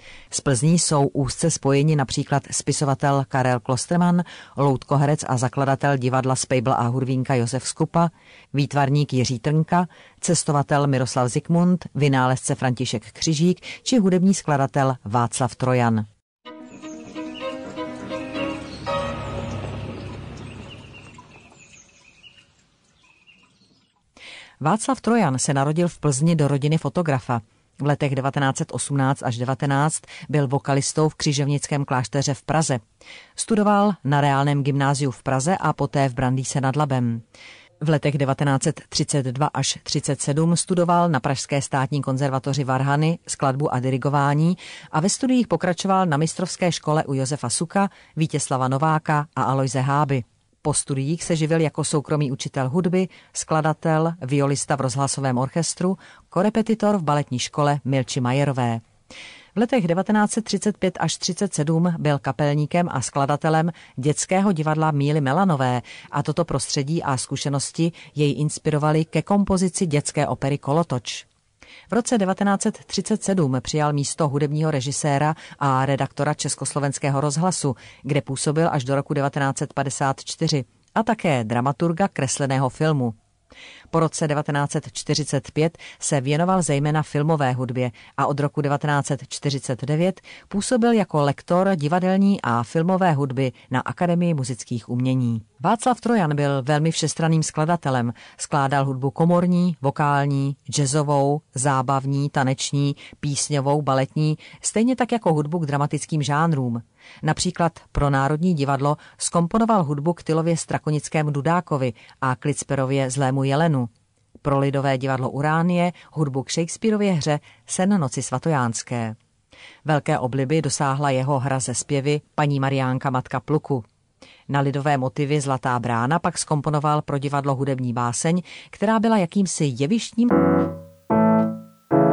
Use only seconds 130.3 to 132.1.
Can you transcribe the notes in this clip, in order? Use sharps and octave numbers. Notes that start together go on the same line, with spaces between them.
F#2 E3 B3
A2 E3 A3 E4 A4
C#3 E3 A3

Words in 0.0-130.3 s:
Z Plzní jsou úzce spojeni například spisovatel Karel Klosterman, loutkoherec a zakladatel divadla Spejbl a Hurvínka Josef Skupa, výtvarník Jiří Trnka, cestovatel Miroslav Zikmund, vynálezce František Křižík či hudební skladatel Václav Trojan. Václav Trojan se narodil v Plzni do rodiny fotografa. V letech 1918 až 19 byl vokalistou v křižovnickém klášteře v Praze. Studoval na reálném gymnáziu v Praze a poté v Brandýse nad Labem. V letech 1932 až 37 studoval na Pražské státní konzervatoři Varhany skladbu a dirigování a ve studiích pokračoval na mistrovské škole u Josefa Suka, Vítězslava Nováka a Alojze Háby. Po studiích se živil jako soukromý učitel hudby, skladatel, violista v rozhlasovém orchestru, korepetitor v baletní škole Milči Majerové. V letech 1935 až 37 byl kapelníkem a skladatelem dětského divadla Míly Melanové a toto prostředí a zkušenosti jej inspirovaly ke kompozici dětské opery Kolotoč. V roce 1937 přijal místo hudebního režiséra a redaktora Československého rozhlasu, kde působil až do roku 1954 a také dramaturga kresleného filmu. Po roce 1945 se věnoval zejména filmové hudbě a od roku 1949 působil jako lektor divadelní a filmové hudby na Akademii muzických umění. Václav Trojan byl velmi všestranným skladatelem. Skládal hudbu komorní, vokální, jazzovou, zábavní, taneční, písňovou, baletní, stejně tak jako hudbu k dramatickým žánrům. Například pro Národní divadlo skomponoval hudbu k Tylově Strakonickému Dudákovi a Klicperově Zlému Jelenu. Pro Lidové divadlo Uránie hudbu k Shakespeareově hře Sen noci svatojánské. Velké obliby dosáhla jeho hra ze zpěvy paní Mariánka Matka Pluku. Na lidové motivy Zlatá brána pak skomponoval pro divadlo hudební báseň, která byla jakýmsi jevištním